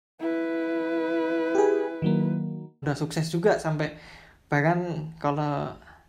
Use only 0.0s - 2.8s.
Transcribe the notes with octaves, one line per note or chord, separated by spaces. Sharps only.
E4 B4
G4 G#4
D#3 F#3 A#3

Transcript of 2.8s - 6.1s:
udah sukses juga sampai bahkan kalau